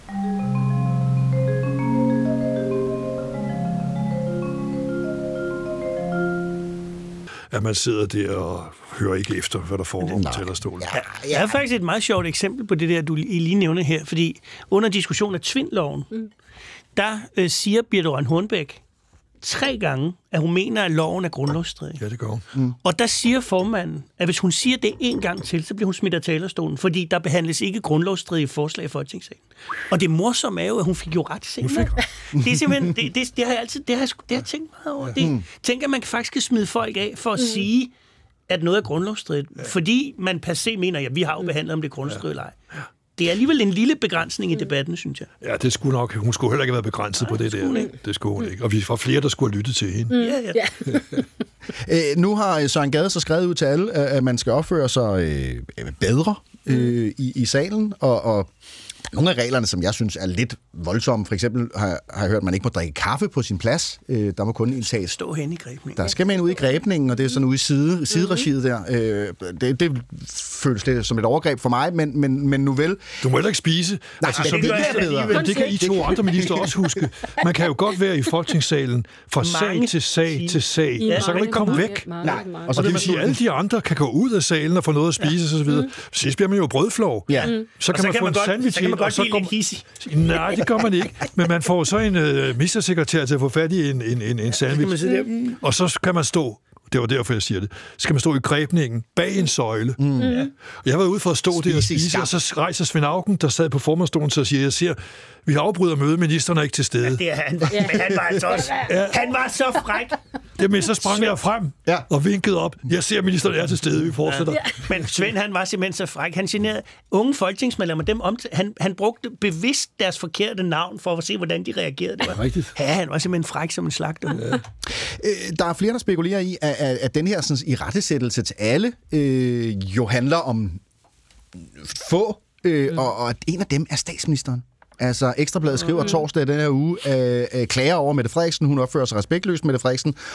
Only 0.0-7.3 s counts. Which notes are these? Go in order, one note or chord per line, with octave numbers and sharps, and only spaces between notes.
G3
G#4
C3
C4
F3
C3
C3
C4
C5
G#4
C#4
A#3
C5
G#4
D#5
C5
G4
C4
D#5
C5
C#3
G#3
F3
C#3
C#3
G#3
C5
F4
C#4
G#3
C5
F4
D#5
C5
F4
C4
D#5
C5
F3
F4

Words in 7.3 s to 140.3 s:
at man sidder der og hører ikke efter, hvad der foregår på talerstolen. Ja, jeg har faktisk et meget sjovt eksempel på det der, du lige nævner her, fordi under diskussionen af tvindloven, mm. der øh, siger Birte Røn Hornbæk tre gange, at hun mener, at loven er grundlovsstridig. Ja, det gør hun. Mm. Og der siger formanden, at hvis hun siger det en gang til, så bliver hun smidt af talerstolen, fordi der behandles ikke grundlovsstridige forslag i Folketingssalen. Og det morsomme er jo, at hun fik jo ret senere. Det er simpelthen, det, det, det har jeg altid, det har jeg, det har jeg tænkt meget over. Det, Mm. tænker, at man faktisk kan smide folk af for at sige, at noget er grundlovsstridigt, fordi man per se mener, at vi har jo behandlet, om det er grundlovsstridigt eller ej. Det er alligevel en lille begrænsning i debatten, synes jeg. Ja, det skulle nok. Hun skulle heller ikke have været begrænset på det, der. Det skulle hun ikke. Og vi var flere, der skulle have lyttet til hende. Mm. Ja, ja. Øh, nu har Søren Gade så skrevet ud til alle, at at man skal opføre sig øh, bedre øh, i, i salen, og, og nogle af reglerne, som jeg synes er lidt voldsomme, for eksempel har, har jeg hørt, at man ikke må drikke kaffe på sin plads. Øh, der må kun indtages. Stå hen i grebningen. Der skal man ud i grebningen, og det er sådan ude i side, sideregiet der. Øh, det, det føles lidt som et overgreb for mig, men, men, men nu vel. Du må heller ikke spise. Nej, altså, men som det det, jeg bedre. Jamen, det kan I to andre minister også huske. Man kan jo godt være i folketingssalen fra Mange sag til sag til sag, Ja, og så kan du ikke komme mange, væk. mange, Nej. mange. Og så det vil sige, at alle de andre kan gå ud af salen og få noget at spise og så videre. Sidst bliver man jo brødflov. Ja. Så Og kan så man kan få man en godt- sandwich så kan man godt og så går hissig. Nej, det gør man ikke. Men man får så en øh, ministersekretær til at få fat i en, en, en, en sandwich. man. Og så kan man stå det var derfor, jeg siger det. Skal man stå i grebningen bag en søjle. Mm. Ja. Jeg har været ude for at stå der og Spise spise, og så rejser Svend Auken, der sad på formandstolen, så siger, jeg siger, vi har afbryder mødet, ministeren er ikke til stede. Det er han. Men han var altså også... Han var så fræk. Jamen, så sprang jeg frem Ja. og vinkede op. Jeg ser, at ministeren er til stede. Vi fortsætter. Ja. Men Svend, han var simpelthen så fræk. Han generede unge folketingsmedlemmer. Dem om, han, han brugte bevidst deres forkerte navn for at se, hvordan de reagerede. Det var, Rigtigt. Ja, han var simpelthen fræk som en slagter. Ja. Øh, der er flere, der spekulerer i, at, at, at den her sådan, i rettesættelse til alle øh, jo handler om få, øh, mm. og, og at en af dem er statsministeren. Altså, Ekstrabladet skriver torsdag den her uge, øh, øh, klager over Mette Frederiksen. Hun opfører sig respektløst, Mette Frederiksen,